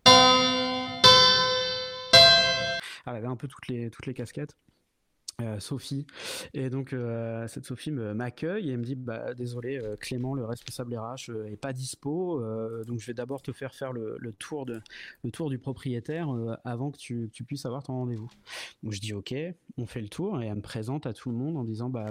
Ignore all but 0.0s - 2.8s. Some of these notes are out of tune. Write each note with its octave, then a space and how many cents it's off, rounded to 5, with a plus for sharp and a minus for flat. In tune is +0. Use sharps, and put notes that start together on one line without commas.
C4 -45 F5 +0
A4 +0 C5 -45
C5 +0 E5 +40